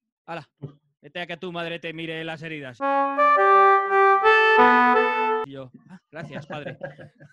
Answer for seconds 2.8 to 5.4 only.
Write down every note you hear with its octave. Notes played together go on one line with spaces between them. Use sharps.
C#4
D5
G4
G4
A4
B3
A4